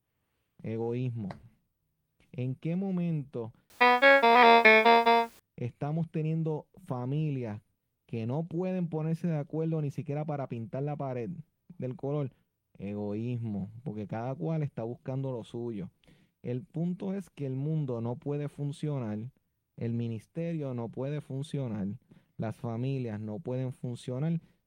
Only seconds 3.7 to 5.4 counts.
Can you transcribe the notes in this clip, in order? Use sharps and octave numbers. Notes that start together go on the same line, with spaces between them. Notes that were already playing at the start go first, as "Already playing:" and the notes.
B3
C#4
A#3
B3
A#3
A3
A#3
A#3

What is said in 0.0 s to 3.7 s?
Egoísmo. ¿En qué momento